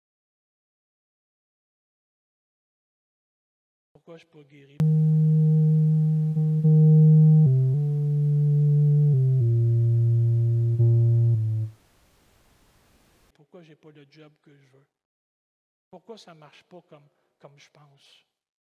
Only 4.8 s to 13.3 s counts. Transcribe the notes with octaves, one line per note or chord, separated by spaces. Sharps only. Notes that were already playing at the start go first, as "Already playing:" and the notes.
Already playing: D#3
D#3
D#3
C3
D3
C3
A#2
A#2
A2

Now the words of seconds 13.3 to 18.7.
Pourquoi je n'ai pas le job que je veux? Pourquoi ça ne marche pas comme, comme je pense?